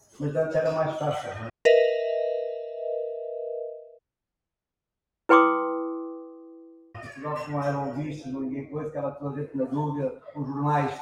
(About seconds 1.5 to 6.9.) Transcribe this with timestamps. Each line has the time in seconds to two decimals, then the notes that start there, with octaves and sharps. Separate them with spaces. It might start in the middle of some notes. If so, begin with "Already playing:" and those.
1.65 A#4 B4 D#5 E5
5.29 E4 B4 G5 C6 D6 D#6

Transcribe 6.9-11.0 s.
Porque os jogos não eram vistos, ninguém coisa, ficava toda gente na dúvida, os jornais